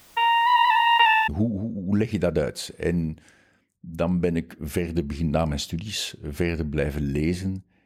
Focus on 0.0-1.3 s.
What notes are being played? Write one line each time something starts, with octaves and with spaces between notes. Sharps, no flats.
A#5
B5
A#5
B5
A5
A#5
A#5
A5